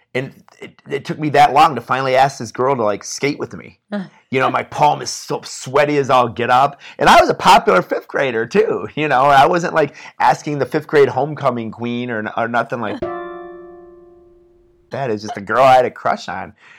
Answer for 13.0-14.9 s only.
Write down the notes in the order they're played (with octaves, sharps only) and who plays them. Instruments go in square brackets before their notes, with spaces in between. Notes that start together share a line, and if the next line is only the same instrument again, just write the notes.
[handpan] F4 F#4 D5 E5